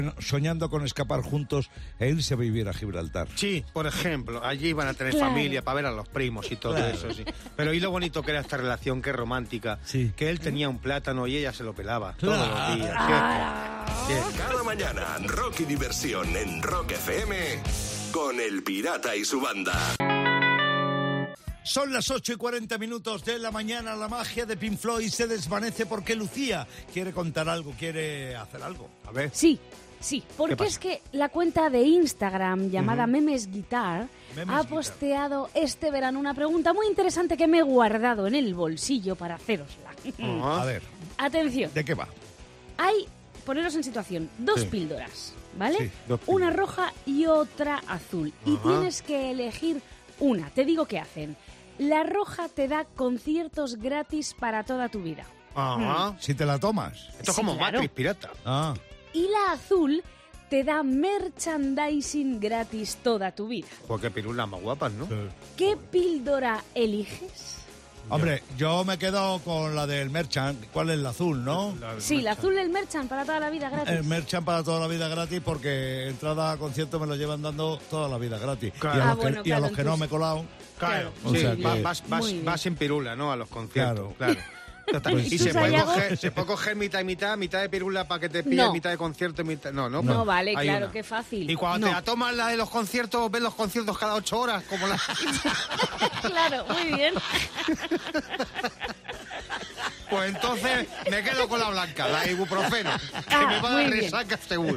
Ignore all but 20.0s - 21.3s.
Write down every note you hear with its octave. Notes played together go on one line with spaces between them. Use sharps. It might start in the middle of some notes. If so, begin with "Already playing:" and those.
Already playing: C#3 F#3 C#4 E4
G#4
B4
B4
D5